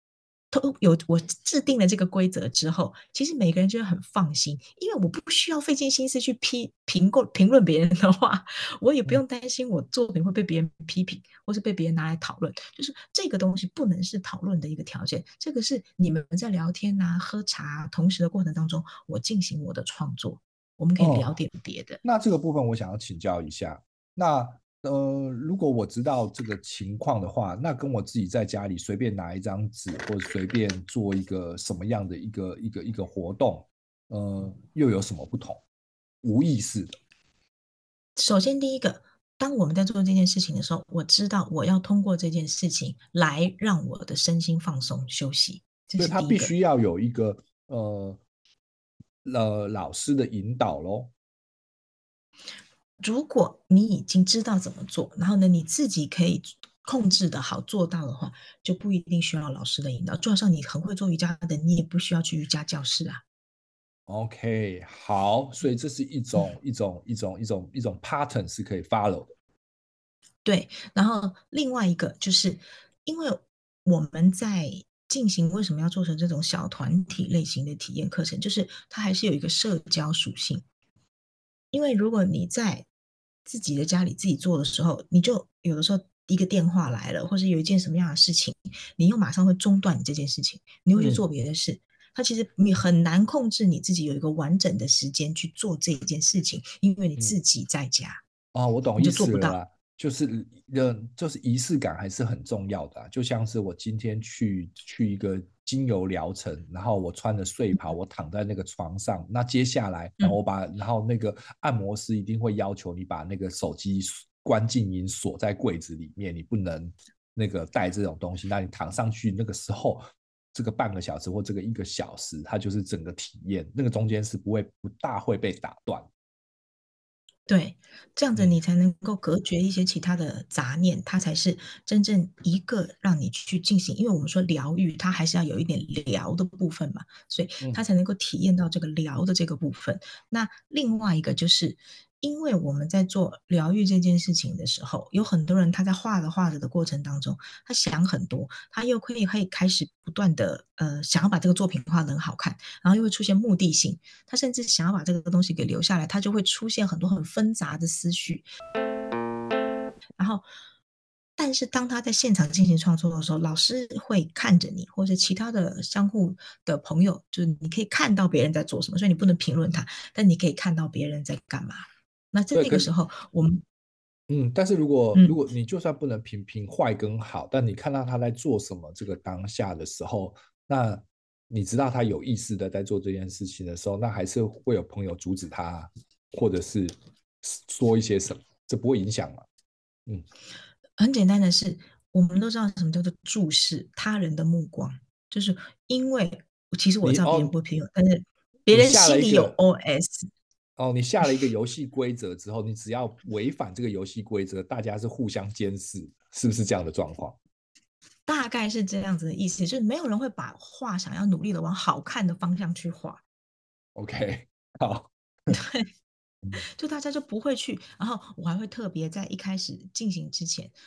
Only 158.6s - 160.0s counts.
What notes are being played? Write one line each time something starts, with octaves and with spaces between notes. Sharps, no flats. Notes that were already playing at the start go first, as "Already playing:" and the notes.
Already playing: E5
A3 C4
A#2
A3 C4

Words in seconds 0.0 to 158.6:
都有我制定了这个规则之后，其实每个人就会很放心，因为我不需要费尽心思去批评过评论别人的话，我也不用担心我作品会被别人批评，或是被别人拿来讨论。就是这个东西不能是讨论的一个条件，这个是你们在聊天啊、喝茶、啊、同时的过程当中，我进行我的创作，我们可以聊点别的。哦，那这个部分我想要请教一下，那。呃，如果我知道这个情况的话，那跟我自己在家里随便拿一张纸，或者随便做一个什么样的一个一个一个活动，呃，又有什么不同？无意识的。首先，第一个，当我们在做这件事情的时候，我知道我要通过这件事情来让我的身心放松休息。所以，他必须要有一个呃呃老师的引导喽。如果你已经知道怎么做，然后呢，你自己可以控制的好做到的话，就不一定需要老师的引导。就好像你很会做瑜伽的，你也不需要去瑜伽教室啊。OK，好，所以这是一种、嗯、一种一种一种一种 pattern 是可以 follow 的。对，然后另外一个就是，因为我们在进行为什么要做成这种小团体类型的体验课程，就是它还是有一个社交属性。因为如果你在自己的家里自己做的时候，你就有的时候一个电话来了，或是有一件什么样的事情，你又马上会中断你这件事情，你会去做别的事。嗯、它其实你很难控制你自己有一个完整的时间去做这一件事情，因为你自己在家。嗯、哦，我懂意思了，就做不到。就是呃，就是仪式感还是很重要的、啊。就像是我今天去去一个精油疗程，然后我穿着睡袍，我躺在那个床上。那接下来，然后我把，然后那个按摩师一定会要求你把那个手机关静音，锁在柜子里面，你不能那个带这种东西。那你躺上去那个时候，这个半个小时或这个一个小时，它就是整个体验，那个中间是不会不大会被打断。对，这样子你才能够隔绝一些其他的杂念，它才是真正一个让你去进行。因为我们说疗愈，它还是要有一点疗的部分嘛，所以它才能够体验到这个疗的这个部分。那另外一个就是。因为我们在做疗愈这件事情的时候，有很多人他在画着画着的过程当中，他想很多，他又可以可以开始不断的呃想要把这个作品画得很好看，然后又会出现目的性，他甚至想要把这个东西给留下来，他就会出现很多很纷杂的思绪。